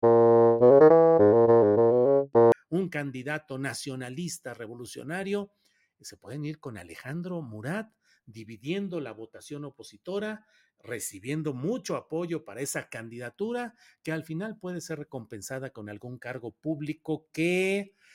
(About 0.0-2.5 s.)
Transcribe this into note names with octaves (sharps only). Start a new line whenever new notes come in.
A#2
B2
C#3
D#3
E3
G#2
A#2
A#2
G#2
A#2
B2
C#3
A#2